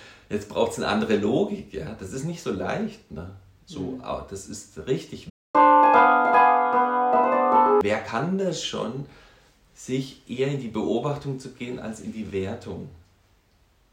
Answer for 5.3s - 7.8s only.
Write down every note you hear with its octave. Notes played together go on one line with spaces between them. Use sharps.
D4 C5
G#5
B3 F5
F5
B3 G#5
B3
B3 E5
C5
D5
B3 A4
G#4